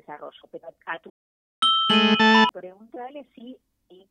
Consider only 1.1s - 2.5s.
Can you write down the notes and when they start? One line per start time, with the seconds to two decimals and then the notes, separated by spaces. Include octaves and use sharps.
1.62 E6 G7
1.90 G#3 A3 D#7 F#7
2.20 A3 A5
2.35 B5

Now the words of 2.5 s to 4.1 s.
pregunta, Ale, sí, sí